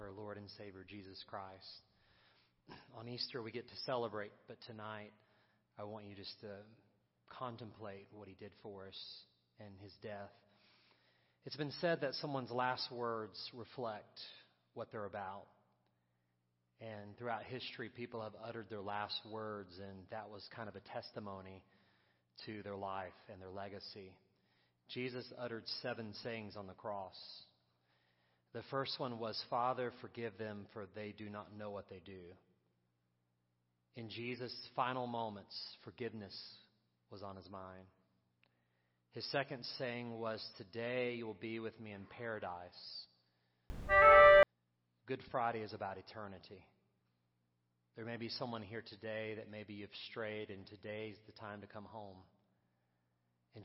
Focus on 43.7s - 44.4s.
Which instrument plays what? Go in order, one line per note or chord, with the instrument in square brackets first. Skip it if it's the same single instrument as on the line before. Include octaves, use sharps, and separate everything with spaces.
[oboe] G4 [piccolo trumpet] D5
[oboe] A4
G4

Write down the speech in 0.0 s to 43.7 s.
our Lord and Savior Jesus Christ. On Easter, we get to celebrate, but tonight, I want you just to contemplate what He did for us and His death. It's been said that someone's last words reflect what they're about. And throughout history, people have uttered their last words, and that was kind of a testimony to their life and their legacy. Jesus uttered seven sayings on the cross. The first one was, Father, forgive them, for they do not know what they do. In Jesus' final moments, forgiveness was on his mind. His second saying was, Today you will be with me in paradise.